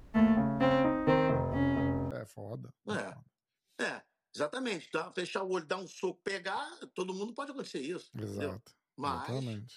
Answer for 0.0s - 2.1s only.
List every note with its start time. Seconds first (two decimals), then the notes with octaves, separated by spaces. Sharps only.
0.14 D#2 A3
0.37 C#3
0.60 C#3 C4
0.84 D#4
1.07 D#3 C4
1.29 F1
1.52 F1 C#4
1.76 F1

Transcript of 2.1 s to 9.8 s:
É foda. É. É, exatamente. Tá? Fechar o olho, dar um soco, pegar, todo mundo pode acontecer isso. entendeu? Exato. Mas Exatamente.